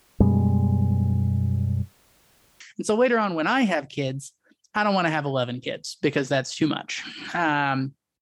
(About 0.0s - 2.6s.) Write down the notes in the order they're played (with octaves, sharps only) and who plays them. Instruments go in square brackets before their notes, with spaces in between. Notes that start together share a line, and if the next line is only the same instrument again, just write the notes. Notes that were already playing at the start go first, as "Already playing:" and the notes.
[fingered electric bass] F#2 B2 G3 G#3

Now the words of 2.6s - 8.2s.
And so later on, when I have kids, I don't want to have 11 kids because that's too much. Um,